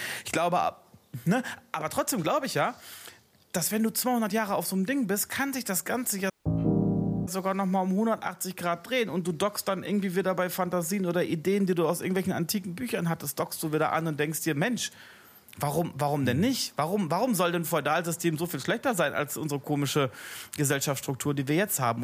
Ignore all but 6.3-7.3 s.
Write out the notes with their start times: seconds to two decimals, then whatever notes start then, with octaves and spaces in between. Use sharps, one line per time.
6.46 A1
6.64 D#3 G3 A#3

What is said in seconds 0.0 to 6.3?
Ich glaube, ne, aber trotzdem glaube ich ja, dass wenn du 200 Jahre auf so einem Ding bist, kann sich das Ganze ja